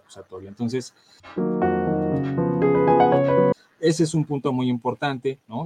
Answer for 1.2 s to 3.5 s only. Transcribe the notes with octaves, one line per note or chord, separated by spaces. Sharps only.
D#3 F#3 A#3
F2 F#4
D#3 F#3 A#3
C#3
F3 B3
C#3 G#4
B4
F3 B3 G#5
F#5
C#3 C#5
B4
F#3 B3